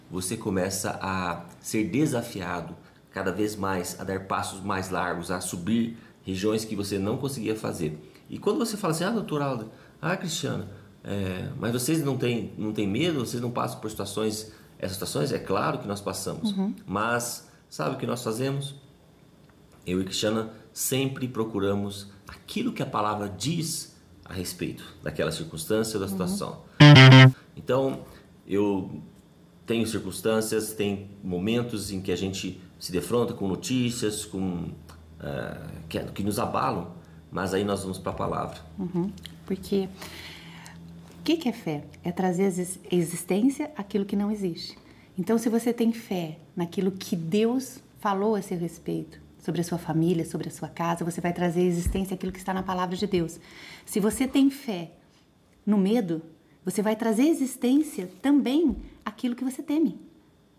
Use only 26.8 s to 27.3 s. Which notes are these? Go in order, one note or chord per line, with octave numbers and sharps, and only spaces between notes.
D3
C3
C3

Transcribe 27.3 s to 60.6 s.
Então, eu tenho circunstâncias, tem momentos em que a gente se defronta com notícias, com uh, que, que, nos abalam, mas aí nós vamos para a palavra. Uhum. Porque o que, que é fé? É trazer a existência aquilo que não existe. Então, se você tem fé naquilo que Deus falou a seu respeito, sobre a sua família, sobre a sua casa, você vai trazer à existência aquilo que está na palavra de Deus. Se você tem fé no medo, você vai trazer à existência também aquilo que você teme.